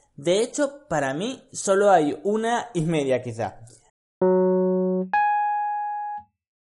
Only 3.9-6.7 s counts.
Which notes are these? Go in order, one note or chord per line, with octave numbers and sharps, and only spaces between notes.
F#3
G#5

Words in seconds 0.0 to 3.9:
De hecho, para mí solo hay una y media quizá.